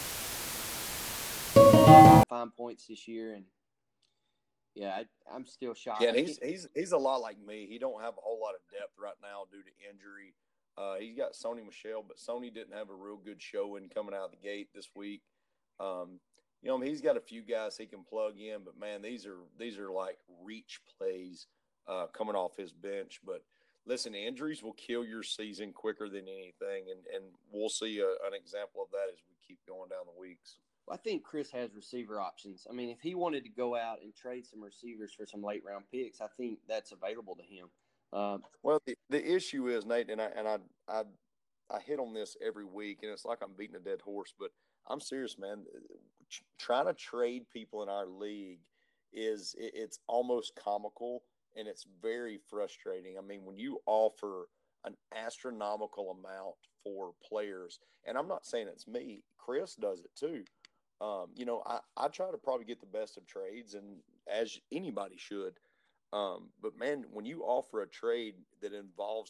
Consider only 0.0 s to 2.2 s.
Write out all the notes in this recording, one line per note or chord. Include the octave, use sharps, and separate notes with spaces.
C#5
D#4
D#3
D2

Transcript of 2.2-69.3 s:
find points this year, and yeah, I, am still shocked. Yeah, he's he's he's a lot like me. He don't have a whole lot of depth right now due to injury. Uh, he's got Sony Michel, but Sony didn't have a real good showing coming out of the gate this week. Um, you know, he's got a few guys he can plug in, but man, these are these are like reach plays uh, coming off his bench. But listen, injuries will kill your season quicker than anything, and and we'll see a, an example of that as we keep going down the weeks. I think Chris has receiver options. I mean, if he wanted to go out and trade some receivers for some late round picks, I think that's available to him. Um, well, the, the issue is Nate, and I and I, I I hit on this every week, and it's like I'm beating a dead horse, but I'm serious, man. trying to trade people in our league is it, it's almost comical and it's very frustrating. I mean, when you offer an astronomical amount for players, and I'm not saying it's me, Chris does it too. Um, you know, I, I try to probably get the best of trades, and as anybody should. Um, but man, when you offer a trade that involves